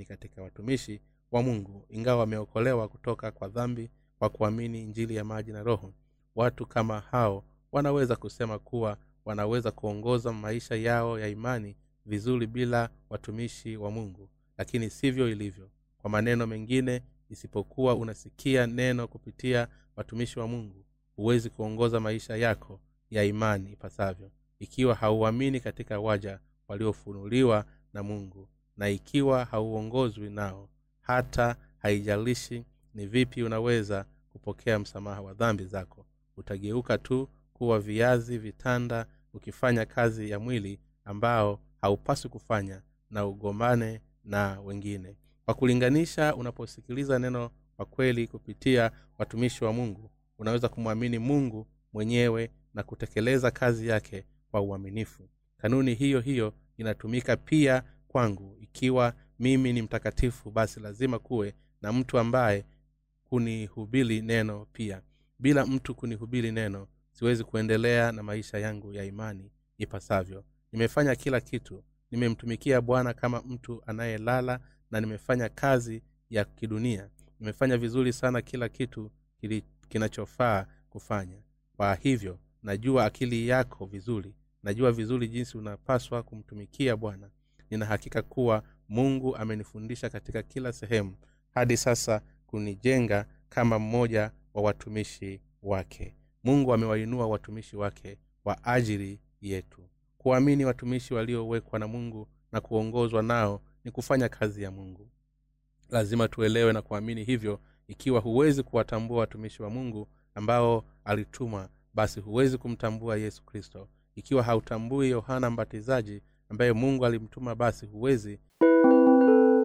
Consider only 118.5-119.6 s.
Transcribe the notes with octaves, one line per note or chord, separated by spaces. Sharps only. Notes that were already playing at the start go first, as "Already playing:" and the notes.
E4 B4
C4
B4
C4
B4
A4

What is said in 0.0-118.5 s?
katika watumishi wa mungu ingawa wameokolewa kutoka kwa dhambi kwa kuamini injili ya maji na roho watu kama hao wanaweza kusema kuwa wanaweza kuongoza maisha yao ya imani vizuri bila watumishi wa mungu. Lakini sivyo ilivyo. Kwa maneno mengine isipokuwa unasikia neno kupitia watumishi wa mungu huwezi kuongoza maisha yako ya imani ipasavyo. Ikiwa hauamini katika waja waliofunuliwa na mungu na ikiwa hauongozwi nao hata haijalishi ni vipi unaweza kupokea msamaha wa dhambi zako utageuka tu kuwa viazi vitanda ukifanya kazi ya mwili ambao haupaswi kufanya na ugombane na wengine. Kwa kulinganisha unaposikiliza neno kwa kweli kupitia watumishi wa mungu unaweza kumwamini mungu mwenyewe na kutekeleza kazi yake kwa uaminifu. Kanuni hiyo hiyo inatumika pia kwangu. Ikiwa mimi ni mtakatifu basi lazima kuwe na mtu ambaye kunihubiri neno pia bila mtu kunihubiri neno siwezi kuendelea na maisha yangu ya imani ipasavyo. Nimefanya kila kitu. Nimemtumikia bwana kama mtu anayelala na nimefanya kazi ya kidunia. Nimefanya vizuri sana kila kitu kinachofaa kufanya. Kwa hivyo najua akili yako vizuri. Najua vizuri jinsi unapaswa kumtumikia bwana. Nina hakika kuwa mungu amenifundisha katika kila sehemu. Hadi sasa kunijenga kama mmoja wa watumishi wake. Mungu amewainua watumishi wake kwa ajili yetu. Kuamini watumishi waliowekwa na mungu na kuongozwa nao ni kufanya kazi ya mungu. Lazima tuelewe na kuamini hivyo ikiwa huwezi kuwatambua watumishi wa mungu ambao alituma basi huwezi kumtambua yesu kristo. Ikiwa hautambui yohana mbatizaji ambaye mungu alimtuma basi huwezi